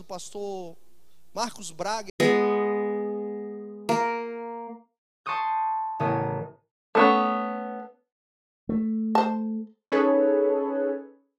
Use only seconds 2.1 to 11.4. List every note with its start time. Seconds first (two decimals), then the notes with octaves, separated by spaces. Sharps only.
2.20 G#3 B3
3.89 A#3
5.26 A5 C6 C#6 D#6 G6
6.00 A1 C#3 B3 C#4 A#4 D#6
6.95 A3 B3 C#4
8.69 A3
9.15 C5 A5
9.92 C#4 D#4 G#4 A4 B4 C#5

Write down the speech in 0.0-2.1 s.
pastor Marcos Braga